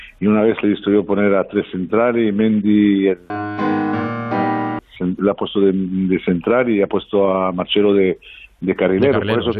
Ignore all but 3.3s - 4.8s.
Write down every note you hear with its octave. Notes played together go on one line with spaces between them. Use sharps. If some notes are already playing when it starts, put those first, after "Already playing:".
Already playing: G#2
D#3 G#3 B3
A#2
G3 B3 D#4 G4